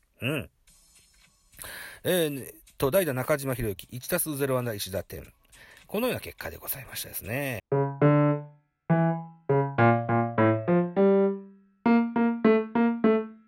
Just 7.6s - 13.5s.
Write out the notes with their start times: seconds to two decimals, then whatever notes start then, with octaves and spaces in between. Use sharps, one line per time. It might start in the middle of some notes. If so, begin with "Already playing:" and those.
7.72 C#3
8.02 D3
8.90 E3
9.49 C#3
9.78 A#2
10.09 A#2
10.38 A2
10.68 F3
10.96 G3
11.86 A#3
12.16 A#3
12.44 A3
12.75 A#3
13.04 A3